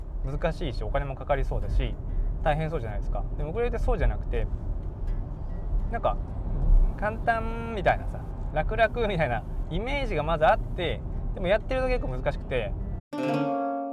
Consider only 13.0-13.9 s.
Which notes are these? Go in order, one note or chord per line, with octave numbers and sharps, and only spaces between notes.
D4
C3
D3
A#3
C#4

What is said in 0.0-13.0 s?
難しいしお金もかかりそうだし大変そうじゃないですか。でもウクレレってそうじゃなくてなんか簡単みたいなさ楽々みたいなイメージがまずあってでもやってると結構難しくて